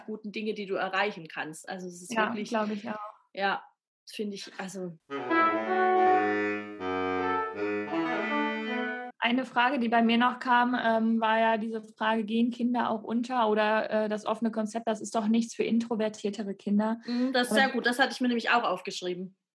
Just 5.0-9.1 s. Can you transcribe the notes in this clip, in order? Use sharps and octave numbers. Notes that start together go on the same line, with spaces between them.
C#3
B2
B2 E4
A2
G#2
A2
F#4
A2
G#2
F#2
A4
G#2
D3
E3 E4
B3
G#3
A3
D4
B3